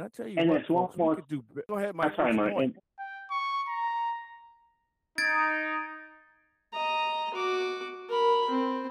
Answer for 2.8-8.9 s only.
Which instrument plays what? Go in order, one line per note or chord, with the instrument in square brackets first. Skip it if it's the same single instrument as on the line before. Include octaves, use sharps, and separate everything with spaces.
[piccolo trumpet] G5
C#6
A#5
[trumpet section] D#4 [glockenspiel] G#6 A6 D7
[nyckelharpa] D#5 A#5
F#4 D6
A#4 B5
C4